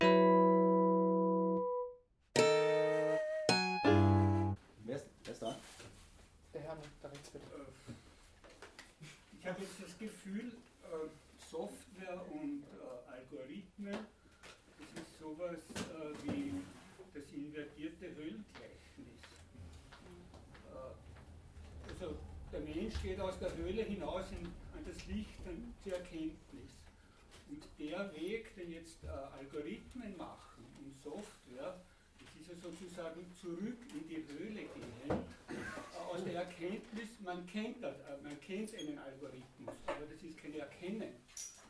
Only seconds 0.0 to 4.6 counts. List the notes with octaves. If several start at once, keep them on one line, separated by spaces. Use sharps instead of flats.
F#3 E4 B4 B5
D#3 A4 D#5
F#3 G#5
G2 D4 E4 F4 G#4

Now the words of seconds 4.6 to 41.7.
Wer ist, wer ist da? Der Herr da rechts bitte. Ich habe jetzt das Gefühl, äh, Software und äh, Algorithmen, das ist sowas äh, wie das invertierte Höhlengleichnis. Also der Mensch geht aus der Höhle hinaus in, an das Licht und zur Erkenntnis. Und der Weg, den jetzt äh, Algorithmen machen und Software, das ist ja sozusagen zurück in die Höhle gehen, äh, aus der Erkenntnis, man kennt, das, äh, man kennt einen Algorithmus, aber das ist kein Erkennen.